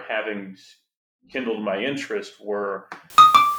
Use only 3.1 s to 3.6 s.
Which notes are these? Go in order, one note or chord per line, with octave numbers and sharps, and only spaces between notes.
D#6
D6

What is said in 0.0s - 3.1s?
having kindled my interest were